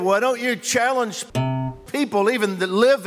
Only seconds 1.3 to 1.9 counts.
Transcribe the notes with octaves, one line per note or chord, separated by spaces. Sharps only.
C3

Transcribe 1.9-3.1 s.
people, even that live